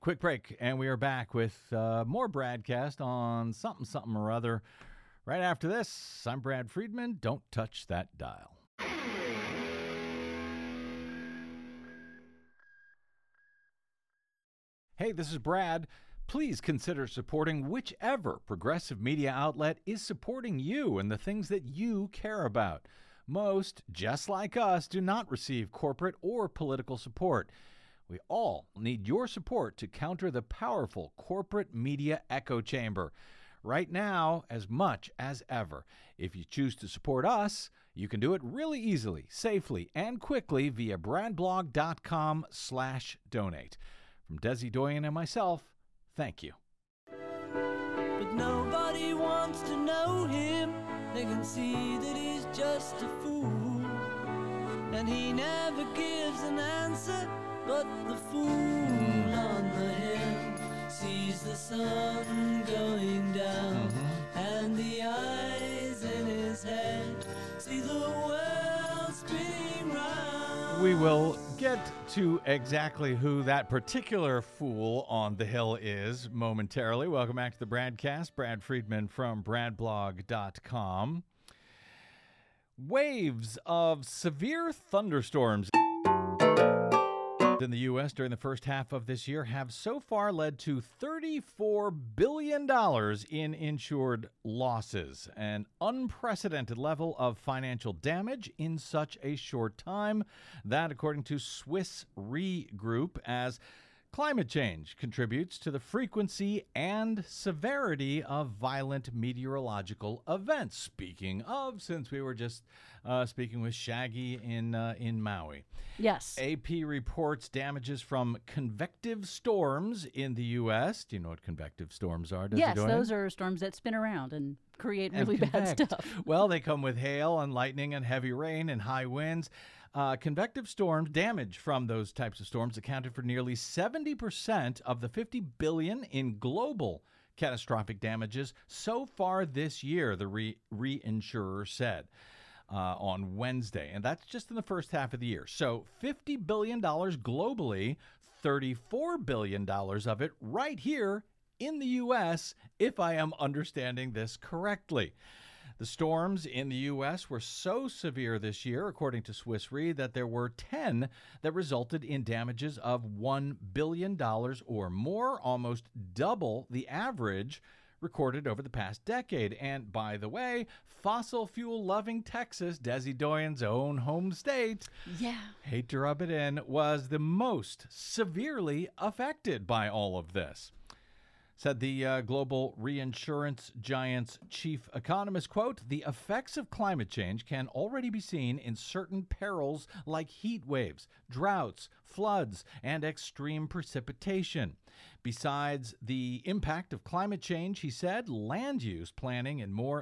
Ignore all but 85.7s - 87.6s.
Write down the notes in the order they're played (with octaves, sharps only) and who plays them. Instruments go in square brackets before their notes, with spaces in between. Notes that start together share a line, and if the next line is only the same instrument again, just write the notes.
[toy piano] E4 G#5 [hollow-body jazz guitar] A5
[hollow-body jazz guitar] F#2 [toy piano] G4 A5
[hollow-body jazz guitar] D#3 A3 [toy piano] G4 B4 D#5
[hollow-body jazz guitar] A#2 F3 [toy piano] A4 C5 D5
[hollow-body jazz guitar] G4 C5 [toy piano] A5 D6
[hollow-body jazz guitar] F#3 B3 [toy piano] F#4 D5 C#6